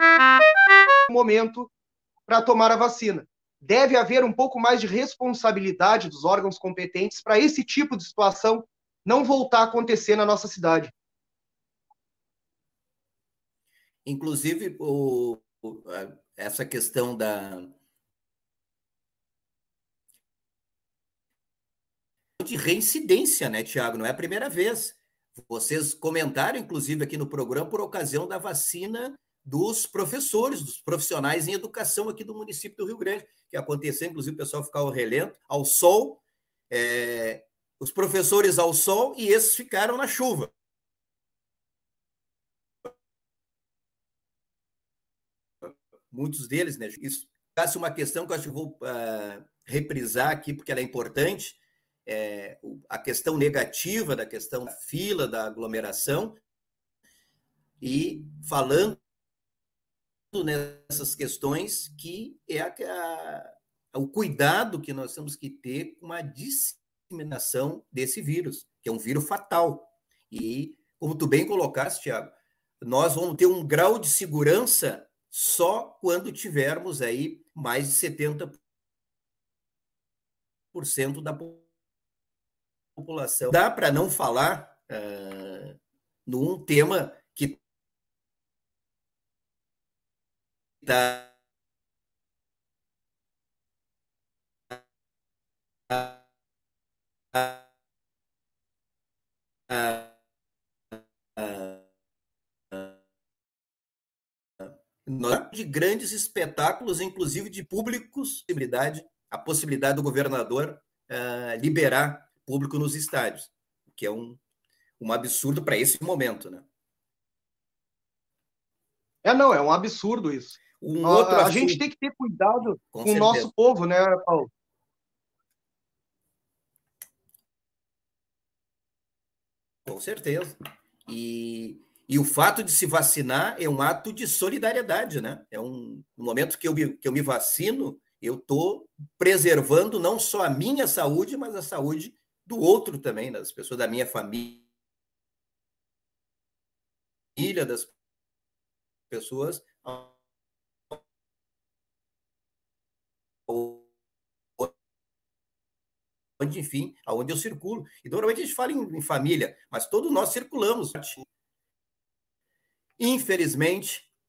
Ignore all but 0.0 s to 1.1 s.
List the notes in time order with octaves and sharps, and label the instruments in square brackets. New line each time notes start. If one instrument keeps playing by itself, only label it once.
[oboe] E4
C4
D#5
G5
G4
C#5